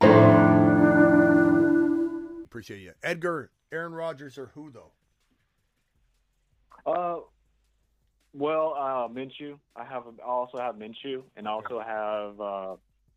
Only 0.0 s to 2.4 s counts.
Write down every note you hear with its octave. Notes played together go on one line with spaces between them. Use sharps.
F2 A2 D#3 D4 E4 A4 C5 A#5